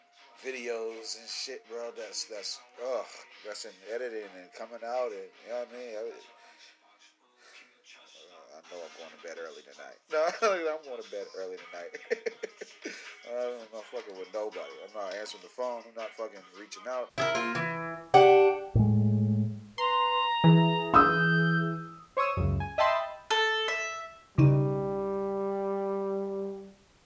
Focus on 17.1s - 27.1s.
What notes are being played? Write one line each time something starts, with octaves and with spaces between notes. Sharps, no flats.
E4 G#4 A#4
A#3 F4
E3
D4 G4 F#5
A2 G#3
B4 A#5 C6
E3 G#4
D#6 E6 G6
C5 C#5 C#6 D#6 E6
C#2 F#2
G#5
D#5 E5 G5 A5 B5 C6
A4
E5
B1 C#3 G3 D#4